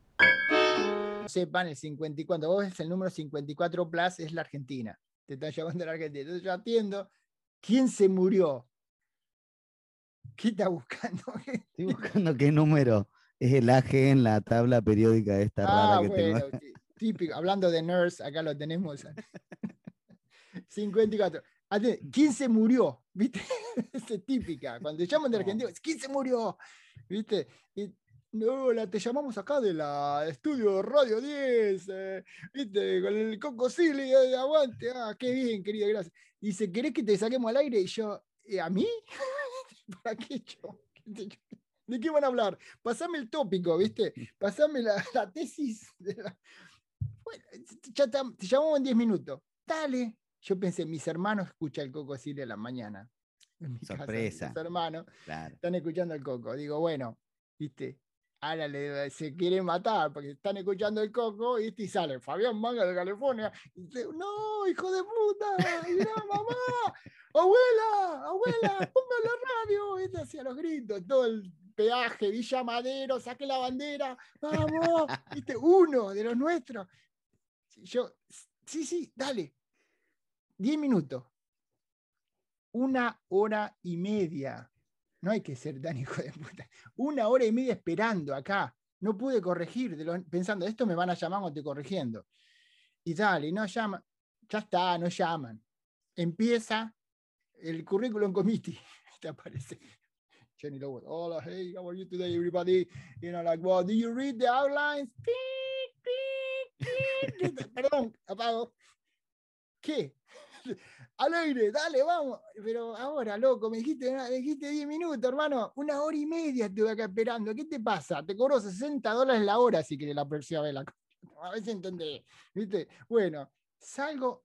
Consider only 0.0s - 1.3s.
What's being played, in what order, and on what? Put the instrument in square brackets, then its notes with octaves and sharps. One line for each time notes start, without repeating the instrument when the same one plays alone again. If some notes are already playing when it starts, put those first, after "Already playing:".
[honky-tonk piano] G6 G#6 C#7
[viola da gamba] D#4 F#4 A4
G#3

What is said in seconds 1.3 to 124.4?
sepan, el 54, vos ves el número 54 Plus, es la Argentina. Te están llamando de la Argentina. Entonces yo atiendo. ¿Quién se murió? ¿Qué está buscando? Estoy buscando qué número es el AG en la tabla periódica esta ah, rara que bueno, tengo. Tí- típico. Hablando de nurse, acá lo tenemos. 54. Atiende, ¿Quién se murió? ¿Viste? Es típica. Cuando te llaman de. Argentina, ¿quién se murió? ¿Viste? Y, no, la, te llamamos acá de la estudio Radio 10, eh, ¿viste? Con el Coco Silly, eh, aguante, ah, qué bien, querida, gracias. Dice, ¿querés que te saquemos al aire? Y yo, "¿Eh, ¿a mí? ¿Para qué yo? ¿De qué van a hablar? Pasame el tópico, ¿viste? Pasame la, la tesis. de la- Bueno, ya te, te llamamos en 10 minutos. Dale. Yo pensé, mis hermanos escuchan el Coco Silly a la mañana. En mi casa, Sorpresa. mis hermanos Claro. están escuchando el Coco. Digo, bueno, ¿viste? Ahora le, se quieren matar porque están escuchando el Coco ¿viste? y sale Fabián Manga de California. Y dice, no, hijo de puta, mirá, mamá, abuela, abuela, ponme la radio. ¿viste? Hacia los gritos, todo el peaje, Villa Madero, saque la bandera, vamos, ¿viste? uno de los nuestros. Yo, sí, sí, dale. Diez minutos. Una hora y media. No hay que ser tan hijo de puta. Una hora y media esperando acá. No pude corregir, pensando, esto me van a llamar cuando estoy corrigiendo. Y dale, no llaman. Ya está, no llaman. Empieza el currículum committee. Te aparece. Jenny Lowell. Hola, hey, how are you today, everybody? You know, like, well, do you read the outlines? Clic. Perdón, apago. ¿Qué? Al aire, dale, vamos. Pero ahora, loco, me dijiste, dijiste 10 minutos, hermano. Una hora y media estuve acá esperando. ¿Qué te pasa? Te cobro 60 dólares la hora si querés la próxima vez. La... A si entendés. ¿Viste? Bueno, salgo,